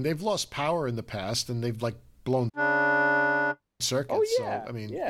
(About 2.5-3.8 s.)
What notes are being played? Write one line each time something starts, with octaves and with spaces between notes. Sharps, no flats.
C#3 D4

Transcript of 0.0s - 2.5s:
they've lost power in the past and they've like blown